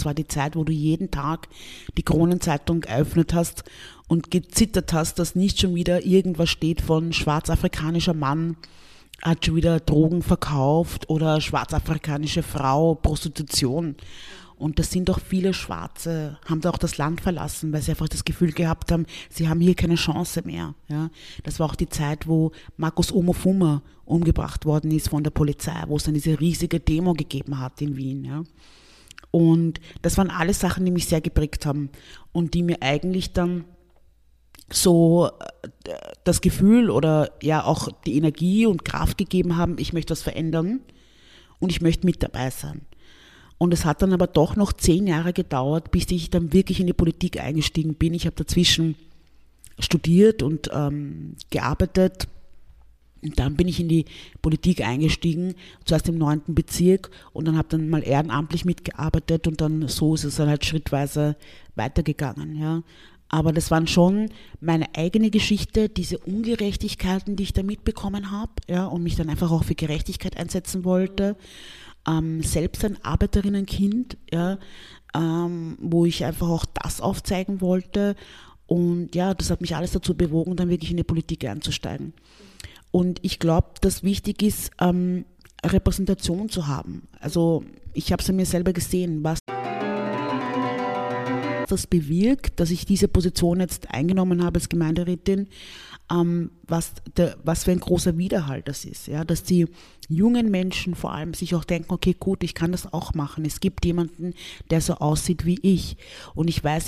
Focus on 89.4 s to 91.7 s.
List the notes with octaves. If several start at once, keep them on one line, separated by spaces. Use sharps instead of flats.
B2 G4
G#3 F4
G#3 D4
B2
D#4
B2 D4
B2 C4
B2 B3
C4
G3 B3
G3 B3
B2
B2
B2 C4
B2 D4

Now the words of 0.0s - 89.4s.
war die Zeit, wo du jeden Tag die Kronenzeitung geöffnet hast und gezittert hast, dass nicht schon wieder irgendwas steht von schwarzafrikanischer Mann hat schon wieder Drogen verkauft oder schwarzafrikanische Frau, Prostitution. Und das sind doch viele Schwarze, haben da auch das Land verlassen, weil sie einfach das Gefühl gehabt haben, sie haben hier keine Chance mehr. Ja, das war auch die Zeit, wo Markus Omofuma umgebracht worden ist von der Polizei, wo es dann diese riesige Demo gegeben hat in Wien. Ja. Und das waren alles Sachen, die mich sehr geprägt haben und die mir eigentlich dann so äh, das Gefühl oder ja auch die Energie und Kraft gegeben haben, ich möchte was verändern und ich möchte mit dabei sein. Und es hat dann aber doch noch zehn Jahre gedauert, bis ich dann wirklich in die Politik eingestiegen bin. Ich habe dazwischen studiert und ähm, gearbeitet. Und dann bin ich in die Politik eingestiegen, zuerst im neunten Bezirk und dann habe dann mal ehrenamtlich mitgearbeitet und dann so ist es dann halt schrittweise weitergegangen. Ja. Aber das waren schon meine eigene Geschichte, diese Ungerechtigkeiten, die ich da mitbekommen habe, ja, und mich dann einfach auch für Gerechtigkeit einsetzen wollte. Ähm, selbst ein Arbeiterinnenkind, ja, ähm, wo ich einfach auch das aufzeigen wollte. Und ja, das hat mich alles dazu bewogen, dann wirklich in die Politik einzusteigen. Und ich glaube, dass wichtig ist, ähm, Repräsentation zu haben. Also ich habe es an mir selber gesehen, was